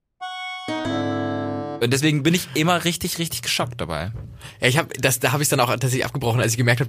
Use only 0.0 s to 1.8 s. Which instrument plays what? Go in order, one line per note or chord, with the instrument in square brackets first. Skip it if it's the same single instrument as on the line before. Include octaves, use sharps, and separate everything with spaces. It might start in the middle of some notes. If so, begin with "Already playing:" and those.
[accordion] F#5 C#6
[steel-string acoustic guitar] D#4
[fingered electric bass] G#2 C4 [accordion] D3 [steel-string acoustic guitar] E4